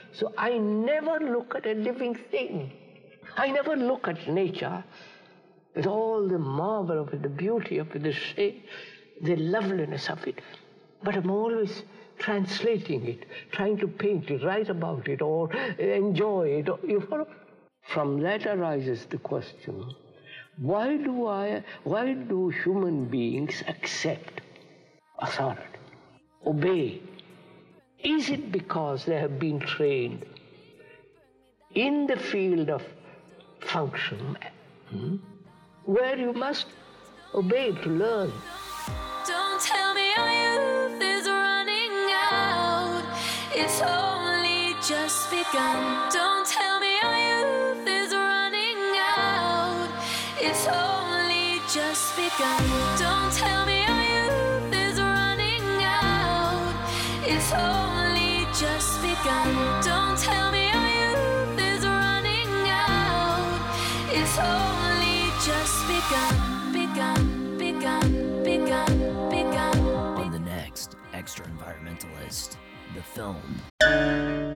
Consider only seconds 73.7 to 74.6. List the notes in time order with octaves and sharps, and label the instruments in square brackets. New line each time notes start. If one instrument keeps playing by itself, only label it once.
[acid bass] A1 [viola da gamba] D3 D#4 [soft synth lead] D#5 [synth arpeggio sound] F#6 G#6 A6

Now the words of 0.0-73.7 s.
So I never look at a living thing. I never look at nature with all the marvel of it, the beauty of it, the shape, the loveliness of it. But I'm always translating it, trying to paint it, write about it, or enjoy it. You follow? From that arises the question why do I why do human beings accept authority? Obey? Is it because they have been trained in the field of function hmm, where you must obey to learn? Don't tell me our youth is running out. It's only just begun. Don't tell me our youth is running out. It's only just begun. Don't tell me our youth is running out. It's only just begun, begun, begun, begun, begun. On the next Extraenvironmentalist, the film